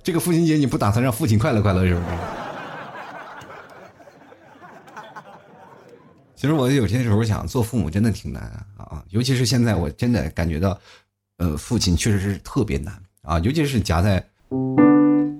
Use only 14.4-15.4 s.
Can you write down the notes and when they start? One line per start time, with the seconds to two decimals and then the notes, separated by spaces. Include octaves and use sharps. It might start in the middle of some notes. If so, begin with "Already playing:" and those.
14.51 C3
14.77 D3 B3 D4